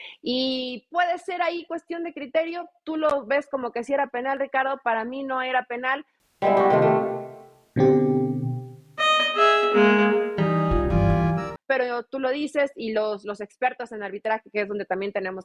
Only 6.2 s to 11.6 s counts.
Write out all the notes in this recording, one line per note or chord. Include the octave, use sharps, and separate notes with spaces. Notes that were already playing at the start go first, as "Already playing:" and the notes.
G3 G#3 B3 E4
F#4 G4
C3 D#3 A3 F4
A3
B2 D3 C4 G4
D#5
G#4 E5
G#3 A#3
E3 G3 D#4 G#5 A#5
C#3 F4
G1 E3 F4 D5 G#5
C4
A#4 D5 E6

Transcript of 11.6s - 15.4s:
pero tú lo dices y los, los expertos en arbitraje, que es donde también tenemos